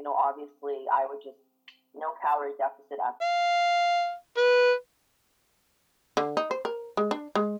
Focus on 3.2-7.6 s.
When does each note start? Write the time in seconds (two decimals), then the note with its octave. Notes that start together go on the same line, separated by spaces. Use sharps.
3.22 F5
4.37 B4
6.17 D3
6.37 D#4
6.51 C5
6.65 A#4
6.97 G#3
7.11 D4
7.35 G#3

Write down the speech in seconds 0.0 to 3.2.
know obviously i would just no calorie deficit at